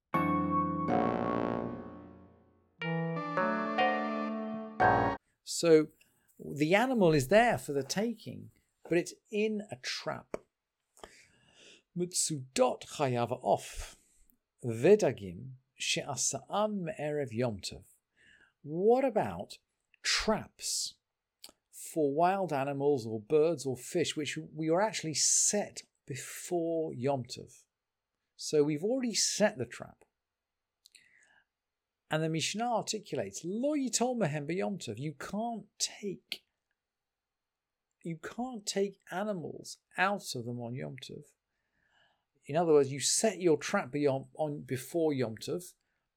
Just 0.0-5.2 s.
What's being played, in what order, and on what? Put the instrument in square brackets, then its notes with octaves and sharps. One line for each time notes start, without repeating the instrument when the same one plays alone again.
[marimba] F2 F#3 D4 [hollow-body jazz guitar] E3 G#3 C4 [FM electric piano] C#6
[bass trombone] A#1 [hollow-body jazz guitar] B2 A3 [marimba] C#5 F5 F#5
[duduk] E3 [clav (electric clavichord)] A#4
[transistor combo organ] D4
[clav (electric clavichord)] F#3 [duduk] A3 [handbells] C#5
[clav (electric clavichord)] A#4 D#5 F5 [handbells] C5 F#5
[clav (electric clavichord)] A#1 G2 A#2 [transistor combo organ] C#4 A#4 [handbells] F#5 G6 G#6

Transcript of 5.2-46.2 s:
So the animal is there for the taking, but it's in a trap. Mutsudot chayav off. Vedagim she'asa'am me'erev. What about traps? For wild animals or birds or fish, which we were actually set before Yom Tov. So we've already set the trap. And the Mishnah articulates, Lo yitol mehem Yom Tov. You can't take you can't take animals out of them on Yom Tov. In other words, you set your trap beyond, on before Yom Tov.